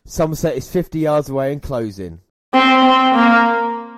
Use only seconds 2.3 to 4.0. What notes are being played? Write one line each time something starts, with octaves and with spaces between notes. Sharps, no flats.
C4
C4
A#3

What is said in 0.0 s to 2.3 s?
Somerset is 50 yards away and closing.